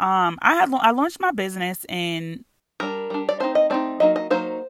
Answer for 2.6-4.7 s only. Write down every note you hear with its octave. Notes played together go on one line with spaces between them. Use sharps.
G3 D4 A#4
G3 D4
D5
A3 C4 D#4 C5
D#5
A3 C4 D#4 D5
F#3 A#3 D#4 D#5
D#5
F#3 A#3 D#4 C5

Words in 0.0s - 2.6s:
Um, I had I launched my business in